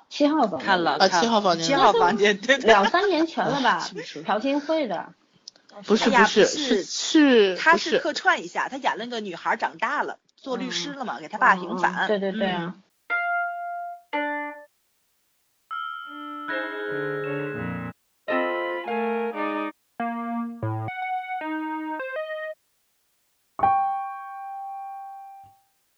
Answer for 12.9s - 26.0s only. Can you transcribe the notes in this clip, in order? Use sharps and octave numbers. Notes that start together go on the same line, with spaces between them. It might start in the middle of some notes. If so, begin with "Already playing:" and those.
F5
D4
E6 F6
D4
D#4 G#4 C5 F#6 G#6 A#6
D3
D3 C#5 E7
F2 A#2
C4 F4 A4 C5 D#5 B5
A3 A#4 F5 G#5
G#3 D#4 D5
A#3
A2
F#5
F#5
D#4
C5
D#5
G5 C#6